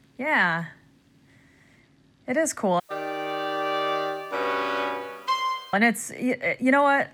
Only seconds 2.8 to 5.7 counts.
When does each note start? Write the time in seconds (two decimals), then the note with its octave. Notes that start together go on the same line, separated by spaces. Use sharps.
2.91 D#3 G4 D5
4.32 G2 B2 C#4 B4
5.28 C6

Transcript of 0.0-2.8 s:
Yeah. It is cool.